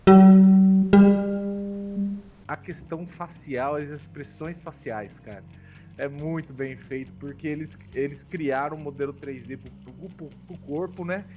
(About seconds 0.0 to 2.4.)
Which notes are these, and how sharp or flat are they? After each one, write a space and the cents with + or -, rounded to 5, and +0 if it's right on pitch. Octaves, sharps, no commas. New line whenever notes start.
G3 -45
G3 +35